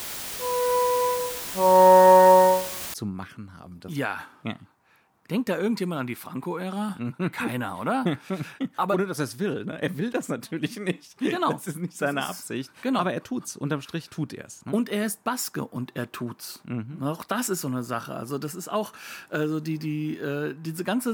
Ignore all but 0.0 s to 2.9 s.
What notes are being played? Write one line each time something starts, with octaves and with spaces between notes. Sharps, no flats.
B4
F#3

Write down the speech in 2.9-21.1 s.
zu machen haben. Das, ja. ja. Denkt da irgendjemand an die Franco-Ära? Keiner, oder? Aber Oder dass er es will. Ne? Er will das natürlich nicht. Genau. Das ist nicht seine ist- Absicht. genau. Aber er tut's. Unterm Strich tut er es. Ne? Und er ist Baske und er tut's. Auch das ist so eine Sache. Also das ist auch also die die äh, diese ganze